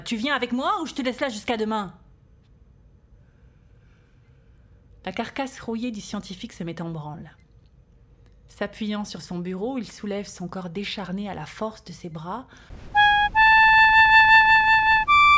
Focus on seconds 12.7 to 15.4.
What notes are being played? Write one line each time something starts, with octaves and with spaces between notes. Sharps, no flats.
G#5
A5
D6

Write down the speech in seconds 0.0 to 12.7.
Tu viens avec moi ou je te laisse là jusqu'à demain? La carcasse rouillée du scientifique se met en branle. S'appuyant sur son bureau, il soulève son corps décharné à la force de ses bras